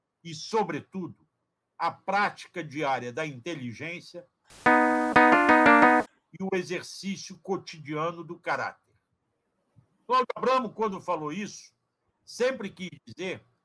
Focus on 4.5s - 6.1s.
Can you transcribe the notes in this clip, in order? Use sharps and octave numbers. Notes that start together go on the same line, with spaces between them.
B3 D#4
B3 D#4
D4 F4
B3 D#4
A#3 D4
B3 D#4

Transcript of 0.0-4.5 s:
e sobretudo, a prática diária da inteligência